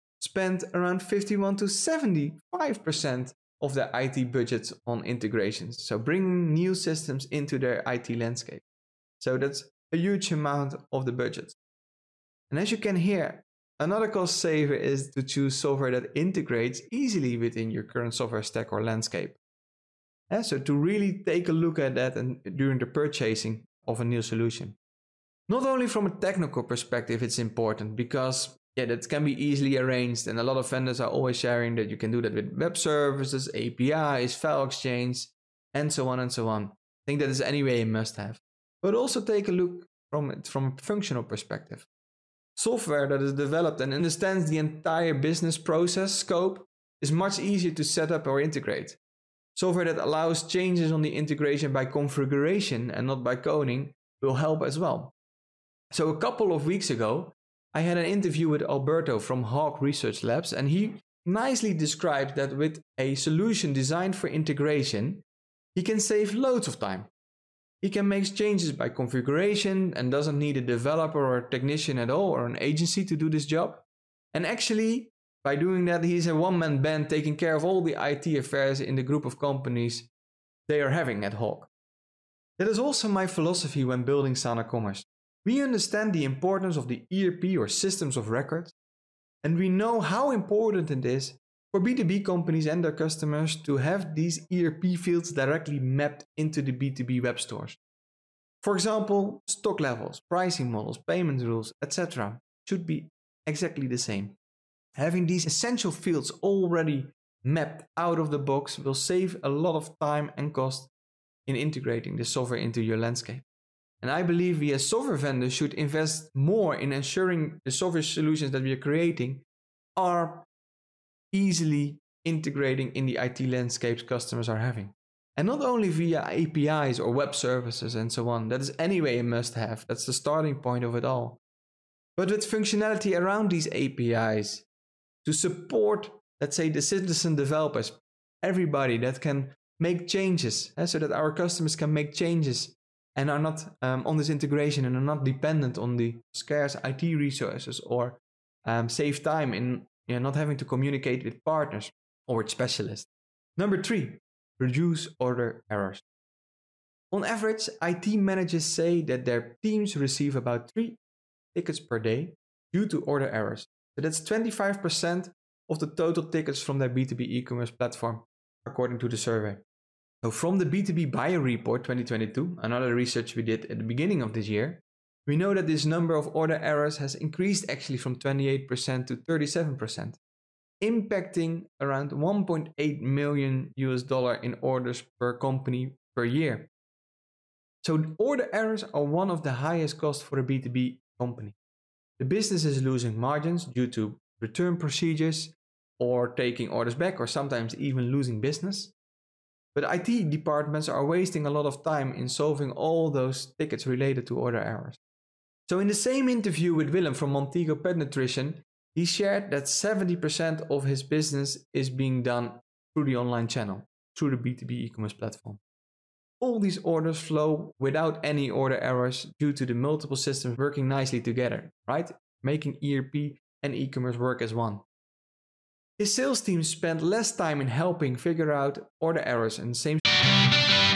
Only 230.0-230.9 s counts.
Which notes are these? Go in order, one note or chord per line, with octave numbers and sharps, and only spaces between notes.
F#4 D5
C3 G3
D4 D5
G3 B4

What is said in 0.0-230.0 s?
spent around 51 to 75% of their IT budgets on integrations. So bringing new systems into their IT landscape. So that's a huge amount of the budget. And as you can hear, another cost saver is to choose software that integrates easily within your current software stack or landscape. And so to really take a look at that and during the purchasing of a new solution. Not only from a technical perspective, it's important because yeah, that can be easily arranged, and a lot of vendors are always sharing that you can do that with web services, APIs, file exchange, and so on and so on. I think that is anyway a must have. But also take a look from it from a functional perspective. Software that is developed and understands the entire business process scope is much easier to set up or integrate. Software that allows changes on the integration by configuration and not by coding will help as well. So a couple of weeks ago, I had an interview with Alberto from Hawk Research Labs, and he nicely described that with a solution designed for integration, he can save loads of time. He can make changes by configuration and doesn't need a developer or a technician at all or an agency to do this job. And actually, by doing that, he's a one man band taking care of all the IT affairs in the group of companies they are having at Hawk. That is also my philosophy when building Sana Commerce. We understand the importance of the ERP or systems of record, and we know how important it is for B2B companies and their customers to have these ERP fields directly mapped into the B2B web stores. For example, stock levels, pricing models, payment rules, etc. should be exactly the same. Having these essential fields already mapped out of the box will save a lot of time and cost in integrating the software into your landscape. And I believe we as software vendors should invest more in ensuring the software solutions that we are creating are easily integrating in the IT landscapes customers are having. And not only via APIs or web services and so on, that is anyway a must have. That's the starting point of it all. But with functionality around these APIs to support, let's say, the citizen developers, everybody that can make changes eh, so that our customers can make changes and are not um, on this integration and are not dependent on the scarce IT resources or um, save time in you know, not having to communicate with partners or with specialists. Number three, reduce order errors. On average, IT managers say that their teams receive about three tickets per day due to order errors. So that's 25% of the total tickets from their B2B e commerce platform, according to the survey. So from the B2B Buyer Report 2022, another research we did at the beginning of this year, we know that this number of order errors has increased actually from 28% to 37%, impacting around 1.8 million US dollar in orders per company per year. So order errors are one of the highest costs for a B2B company. The business is losing margins due to return procedures or taking orders back or sometimes even losing business. But IT departments are wasting a lot of time in solving all those tickets related to order errors. So, in the same interview with Willem from Montego Pet Nutrition, he shared that 70% of his business is being done through the online channel, through the B2B e commerce platform. All these orders flow without any order errors due to the multiple systems working nicely together, right? Making ERP and e commerce work as one. His sales team spent less time in helping figure out order errors, and the same